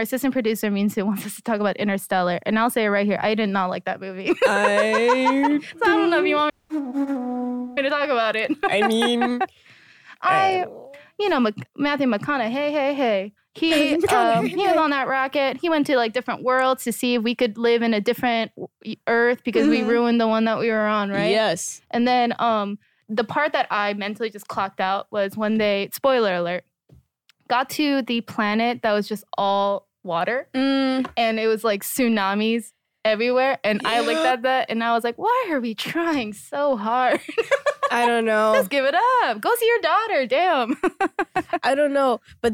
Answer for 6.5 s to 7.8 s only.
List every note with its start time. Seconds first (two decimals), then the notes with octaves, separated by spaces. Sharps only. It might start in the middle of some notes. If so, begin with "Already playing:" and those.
6.71 D#4
6.78 C#4
6.86 B3
6.93 C#4
7.07 C#4
7.16 B3